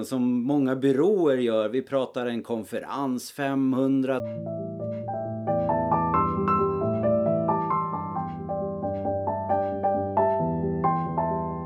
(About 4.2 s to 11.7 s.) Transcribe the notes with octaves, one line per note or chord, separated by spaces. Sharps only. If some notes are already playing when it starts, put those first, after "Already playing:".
Already playing: A2 D5
E3
E5
G3
A2 D5
A2
G5
E5
A2
E2 D5 G5
E2 E5 A5
E2 A5 D6
G2 C6 E6
G3
C6 E6
G3
A2 E5
A2 D5
E3 E5
G3 A5 D6
E3 C6 E6
G2 A5 D6
E2 G5 C6
G3
D5 G5
G3
G2 D5 G5
G2 D5 G5
G2 E5 A5
G2 D5 G5
G2
D5 G5
G2
G3 E5 A5
E2
G3
E2 G5 C6
E2
E5 A5
G3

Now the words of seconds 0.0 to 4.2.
som många byråer gör. Vi pratar en konferens, 500,